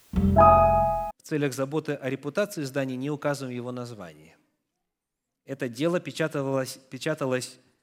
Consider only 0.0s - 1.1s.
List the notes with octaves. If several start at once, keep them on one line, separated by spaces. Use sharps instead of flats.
F1 G3
E5 G#5 D#6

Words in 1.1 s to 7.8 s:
В целях заботы о репутации издания не указываем его название. Это дело печаталось, печаталось